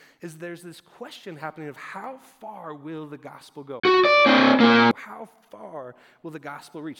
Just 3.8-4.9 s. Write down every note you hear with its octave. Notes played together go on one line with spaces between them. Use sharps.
F#4
D5
C4 D4
A#3 F4